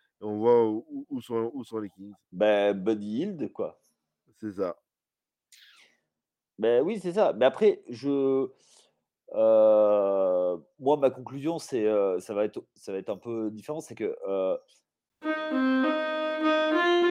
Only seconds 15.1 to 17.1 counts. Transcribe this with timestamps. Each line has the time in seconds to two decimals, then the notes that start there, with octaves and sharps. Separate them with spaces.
15.23 D#4
15.53 C4
15.83 D#4
16.42 D#4
16.73 F4